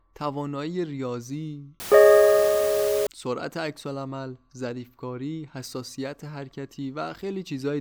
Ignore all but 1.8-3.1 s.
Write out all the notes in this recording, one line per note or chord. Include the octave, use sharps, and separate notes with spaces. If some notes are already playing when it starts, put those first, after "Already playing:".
G#4 C#5 D#5